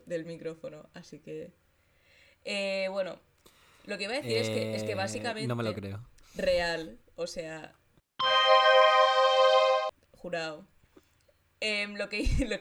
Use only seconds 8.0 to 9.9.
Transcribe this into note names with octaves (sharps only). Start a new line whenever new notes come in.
C5 D#5 G5 C6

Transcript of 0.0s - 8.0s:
del micrófono. Así que. Eh, bueno, lo que iba a decir es, que, es que Eh, básicamente. No me lo creo. Real, o sea,